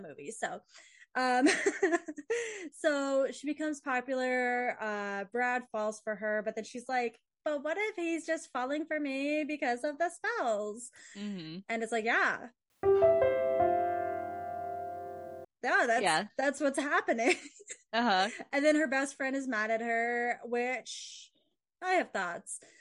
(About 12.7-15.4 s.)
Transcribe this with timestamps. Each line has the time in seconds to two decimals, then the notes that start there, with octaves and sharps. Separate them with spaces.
12.83 G4
13.02 E5
13.22 C5
13.60 F4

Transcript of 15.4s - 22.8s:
yeah, that's Yeah. that's what's happening." Uh-huh. and then her best friend is mad at her, which I have thoughts,